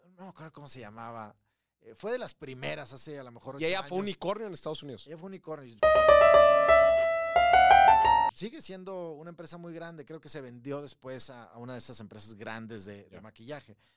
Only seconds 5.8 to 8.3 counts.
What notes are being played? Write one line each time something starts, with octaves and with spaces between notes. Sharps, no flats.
D#5
D#5
D5
E5
D5
E5
F5
F#5
G5
A5
A#5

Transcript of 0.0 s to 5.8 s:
No me acuerdo cómo se llamaba. Eh, fue de las primeras hace a lo mejor Y ella fue unicornio en Estados Unidos. Ella fue unicornio.